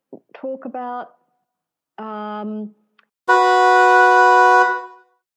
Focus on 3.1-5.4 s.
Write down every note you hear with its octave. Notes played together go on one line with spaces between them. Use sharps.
F#4 B4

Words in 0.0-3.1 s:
talk about. Um,